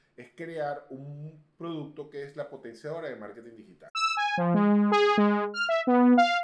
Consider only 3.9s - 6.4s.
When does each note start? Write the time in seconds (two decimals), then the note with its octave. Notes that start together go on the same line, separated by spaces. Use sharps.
3.95 E6
4.17 G#5
4.37 F3
4.54 G#3
4.92 G#4
5.18 G#3
5.54 F6
5.69 E5
5.87 B3
6.17 F5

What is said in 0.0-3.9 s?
es crear un producto que es la potenciadora de marketing digital.